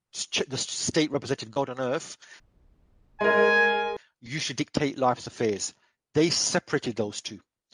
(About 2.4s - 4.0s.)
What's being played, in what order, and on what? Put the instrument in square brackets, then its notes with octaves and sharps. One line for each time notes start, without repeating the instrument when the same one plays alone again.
[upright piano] G#3 A#4 [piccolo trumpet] G#5